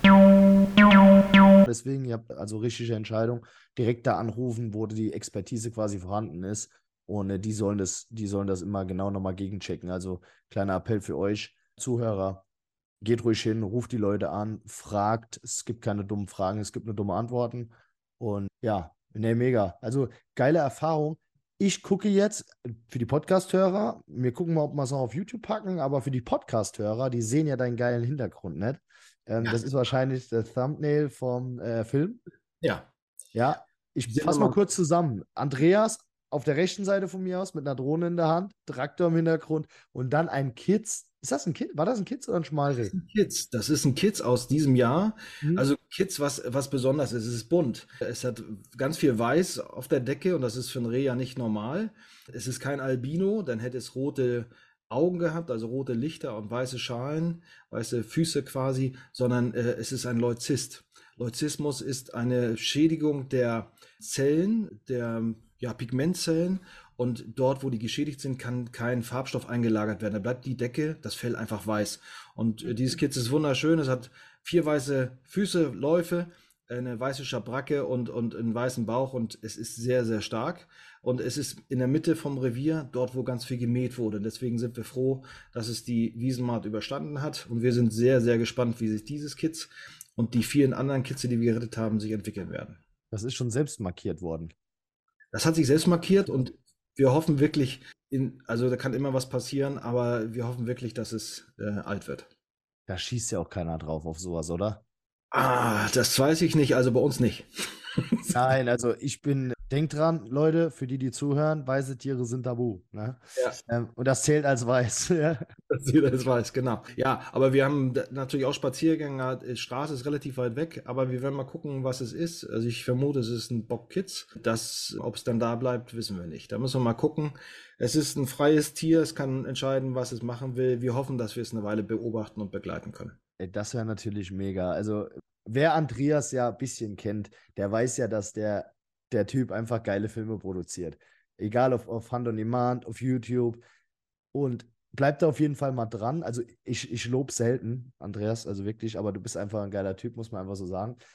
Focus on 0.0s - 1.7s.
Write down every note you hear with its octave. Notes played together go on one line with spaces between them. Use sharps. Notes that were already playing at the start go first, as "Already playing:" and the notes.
G3
G#3
G3
G3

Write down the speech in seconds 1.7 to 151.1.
Deswegen, ihr habt also richtige Entscheidung, direkt da anrufen, wo die Expertise quasi vorhanden ist. Und äh, die sollen das, die sollen das immer genau nochmal gegenchecken. Also kleiner Appell für euch, Zuhörer, geht ruhig hin, ruft die Leute an, fragt. Es gibt keine dummen Fragen, es gibt nur dumme Antworten. Und ja, ne, mega. Also geile Erfahrung. Ich gucke jetzt für die Podcast-Hörer, wir gucken mal, ob wir es noch auf YouTube packen, aber für die Podcast-Hörer, die sehen ja deinen geilen Hintergrund nicht. Ähm, ja. Das ist wahrscheinlich der Thumbnail vom äh, Film. Ja. Ja, ich fasse mal kurz zusammen. Andreas auf der rechten Seite von mir aus mit einer Drohne in der Hand, Traktor im Hintergrund und dann ein Kids ist das ein Kids? War das ein Kids oder ein Schmalreh? Das ist ein Kids. Das ist ein Kids aus diesem Jahr. Mhm. Also Kids, was, was besonders ist, es ist bunt. Es hat ganz viel Weiß auf der Decke und das ist für ein Reh ja nicht normal. Es ist kein Albino, dann hätte es rote Augen gehabt, also rote Lichter und weiße Schalen, weiße Füße quasi, sondern äh, es ist ein Leuzist. Leuzismus ist eine Schädigung der Zellen, der ja, Pigmentzellen und dort, wo die geschädigt sind, kann kein Farbstoff eingelagert werden. Da bleibt die Decke, das Fell einfach weiß. Und äh, dieses Kitz ist wunderschön. Es hat vier weiße Füße, Läufe, eine weiße Schabracke und, und einen weißen Bauch und es ist sehr, sehr stark. Und es ist in der Mitte vom Revier, dort, wo ganz viel gemäht wurde. Deswegen sind wir froh, dass es die Wiesenmaat überstanden hat. Und wir sind sehr, sehr gespannt, wie sich dieses Kitz und die vielen anderen Kitze, die wir gerettet haben, sich entwickeln werden. Das ist schon selbst markiert worden. Das hat sich selbst markiert und wir hoffen wirklich, in, also da kann immer was passieren, aber wir hoffen wirklich, dass es äh, alt wird. Da schießt ja auch keiner drauf auf sowas, oder? Ah, das weiß ich nicht, also bei uns nicht. Nein, also ich bin, denkt dran, Leute, für die, die zuhören, weiße Tiere sind tabu. Ne? Ja. Ähm, und das zählt als weiß. ja. Das zählt als weiß, genau. Ja, aber wir haben natürlich auch Spaziergänge, die Straße ist relativ weit weg, aber wir werden mal gucken, was es ist. Also ich vermute, es ist ein Bob Kids. Das, ob es dann da bleibt, wissen wir nicht. Da müssen wir mal gucken. Es ist ein freies Tier, es kann entscheiden, was es machen will. Wir hoffen, dass wir es eine Weile beobachten und begleiten können. Das wäre natürlich mega. Also wer Andreas ja ein bisschen kennt, der weiß ja, dass der, der Typ einfach geile Filme produziert. Egal auf, auf Hand on Demand, auf YouTube. Und bleibt da auf jeden Fall mal dran. Also ich, ich lobe selten, Andreas, also wirklich, aber du bist einfach ein geiler Typ, muss man einfach so sagen.